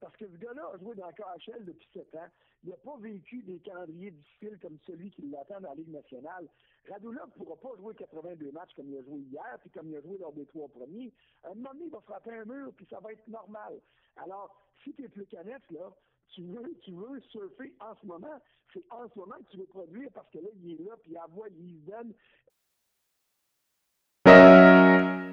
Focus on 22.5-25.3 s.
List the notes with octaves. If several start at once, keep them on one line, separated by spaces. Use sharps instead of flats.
F#3 C#4 A#4 D#5 E5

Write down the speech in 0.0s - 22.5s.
Parce que ce gars-là a joué dans le KHL depuis sept ans. Il n'a pas vécu des calendriers difficiles comme celui qui l'attend dans la Ligue nationale. Radulov ne pourra pas jouer 82 matchs comme il a joué hier, puis comme il a joué lors des trois premiers. Un moment donné, il va frapper un mur, puis ça va être normal. Alors, si tu es Plécanette, là, tu veux, tu veux surfer en ce moment. C'est en ce moment que tu veux produire parce que là, il est là, puis il envoie, il se donne